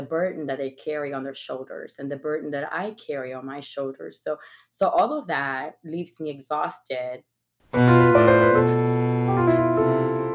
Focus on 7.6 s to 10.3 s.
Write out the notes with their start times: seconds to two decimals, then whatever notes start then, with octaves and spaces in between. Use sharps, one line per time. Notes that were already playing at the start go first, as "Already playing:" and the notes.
7.74 B2 B4
7.88 F4
8.00 B4
8.14 A2 D5
8.28 C5
8.41 B4
8.55 B2 A4
9.28 G4
9.37 F4
9.47 E4
9.57 F4
9.77 C3 A4